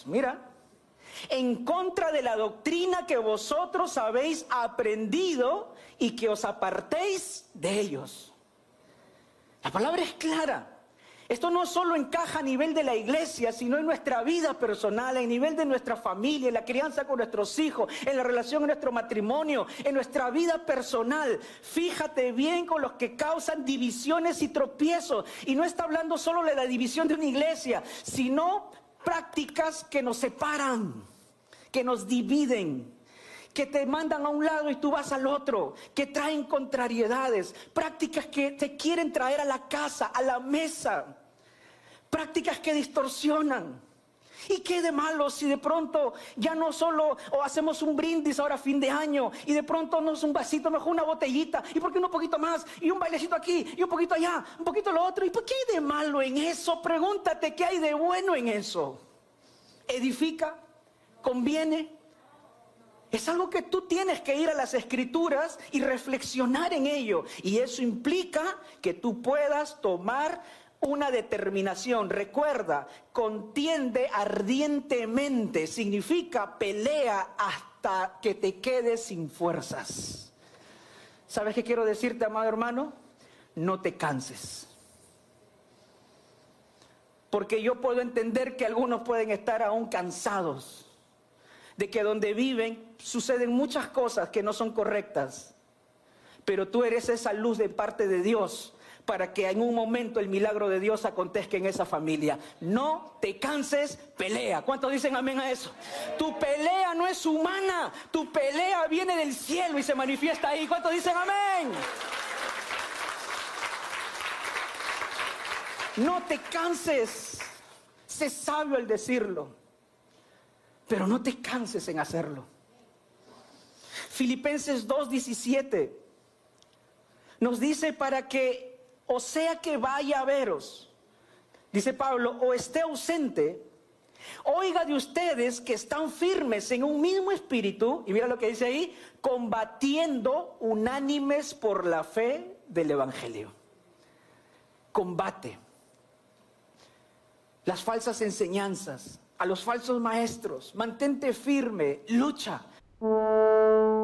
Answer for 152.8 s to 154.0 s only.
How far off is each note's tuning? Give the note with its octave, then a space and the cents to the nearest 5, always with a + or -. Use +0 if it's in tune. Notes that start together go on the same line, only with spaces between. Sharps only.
A3 -20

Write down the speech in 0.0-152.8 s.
Mira, en contra de la doctrina que vosotros habéis aprendido y que os apartéis de ellos. La palabra es clara. Esto no solo encaja a nivel de la iglesia, sino en nuestra vida personal, en nivel de nuestra familia, en la crianza con nuestros hijos, en la relación en nuestro matrimonio, en nuestra vida personal. Fíjate bien con los que causan divisiones y tropiezos. Y no está hablando solo de la división de una iglesia, sino prácticas que nos separan, que nos dividen, que te mandan a un lado y tú vas al otro, que traen contrariedades, prácticas que te quieren traer a la casa, a la mesa, prácticas que distorsionan. ¿Y qué de malo si de pronto ya no solo o hacemos un brindis ahora fin de año y de pronto no es un vasito, mejor una botellita y por qué no un poquito más y un bailecito aquí y un poquito allá, un poquito lo otro? ¿Y por qué hay de malo en eso? Pregúntate qué hay de bueno en eso. ¿Edifica? ¿Conviene? Es algo que tú tienes que ir a las escrituras y reflexionar en ello. Y eso implica que tú puedas tomar una determinación. Recuerda, contiende ardientemente, significa pelea hasta que te quedes sin fuerzas. ¿Sabes qué quiero decirte, amado hermano? No te canses. Porque yo puedo entender que algunos pueden estar aún cansados de que donde viven suceden muchas cosas que no son correctas. Pero tú eres esa luz de parte de Dios para que en un momento el milagro de Dios acontezca en esa familia. No te canses, pelea. ¿Cuántos dicen amén a eso? Tu pelea no es humana, tu pelea viene del cielo y se manifiesta ahí. ¿Cuántos dicen amén? No te canses. Sé sabio al decirlo. Pero no te canses en hacerlo. Filipenses 2.17 nos dice para que o sea que vaya a veros, dice Pablo, o esté ausente, oiga de ustedes que están firmes en un mismo espíritu, y mira lo que dice ahí, combatiendo unánimes por la fe del Evangelio. Combate las falsas enseñanzas, a los falsos maestros, mantente firme, lucha